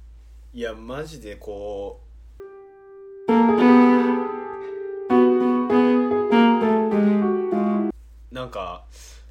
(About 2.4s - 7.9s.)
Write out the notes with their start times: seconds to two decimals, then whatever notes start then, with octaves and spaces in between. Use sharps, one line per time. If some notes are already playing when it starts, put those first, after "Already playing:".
Already playing: G4
3.28 A#3 A4
3.49 G#4
3.58 B3
3.68 G4
5.10 B3 F#4
5.40 B3
5.70 B3 G#4
6.11 G#4
6.30 A#3 G#4
6.62 A3 A4
6.91 G#3 G4
7.22 F#4
7.52 G#3 F4
7.74 E4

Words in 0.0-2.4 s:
いやマジでこ